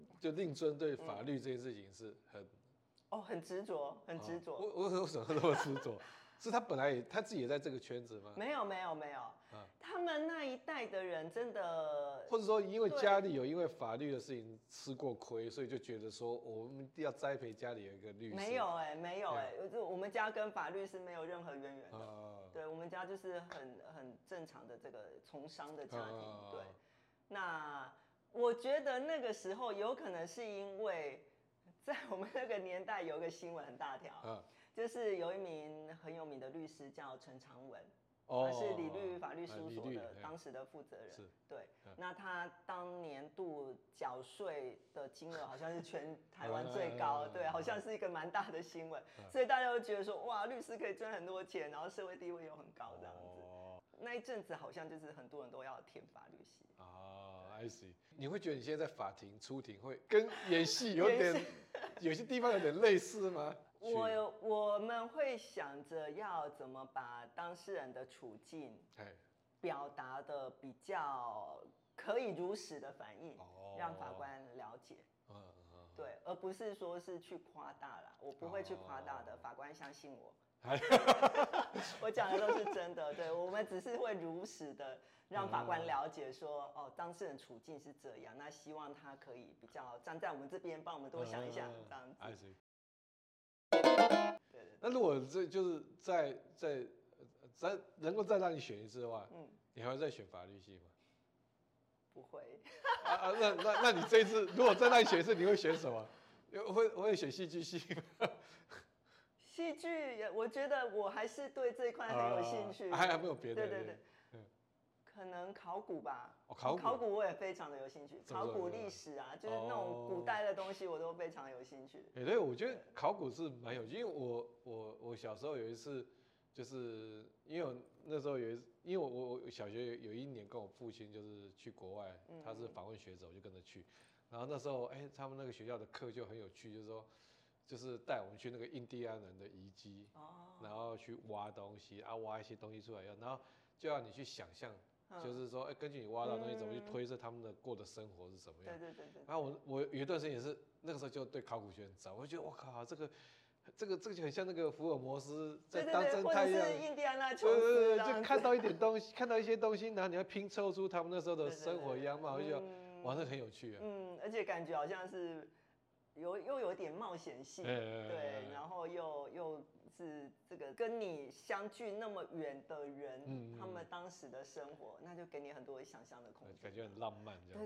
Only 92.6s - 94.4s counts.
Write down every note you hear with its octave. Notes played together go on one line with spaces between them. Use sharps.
D#3 E4 F#4 B4 C#5
B3 D#4 E4 C5
A#3 A4 C5 F5
G#3 E4 F4